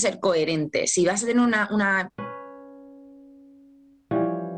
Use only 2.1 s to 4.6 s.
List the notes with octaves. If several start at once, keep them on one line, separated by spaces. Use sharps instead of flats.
C#4 B4
E3 F3 G3 C#4